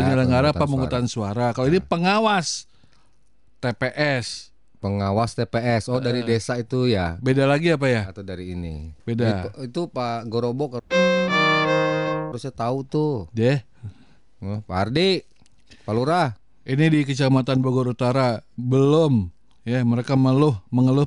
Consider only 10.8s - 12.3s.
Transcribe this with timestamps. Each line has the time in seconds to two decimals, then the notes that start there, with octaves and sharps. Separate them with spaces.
10.91 F#3 C5
11.30 D#3 D5
11.68 C5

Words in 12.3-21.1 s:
harusnya tahu tuh. Deh. Oh, Pak Ardi, Pak Lurah. Ini di Kecamatan Bogor Utara belum ya mereka mengeluh mengeluh